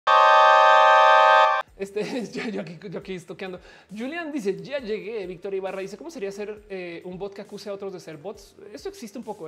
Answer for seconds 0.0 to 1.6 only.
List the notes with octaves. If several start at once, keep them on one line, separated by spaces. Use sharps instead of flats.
C5 C#5 D#5 G5 A5 D6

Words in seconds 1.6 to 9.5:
Este yo, aquí, yo aquí toqueando. Julian dice ya llegué. Victoria Ibarra dice cómo sería ser eh, un bot que acuse a otros de ser bots. Eso existe un poco.